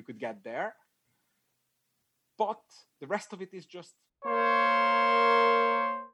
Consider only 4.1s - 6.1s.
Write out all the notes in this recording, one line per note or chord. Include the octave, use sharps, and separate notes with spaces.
A#3 A#4 C5 C#5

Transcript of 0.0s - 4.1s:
could get there. But the rest of it is just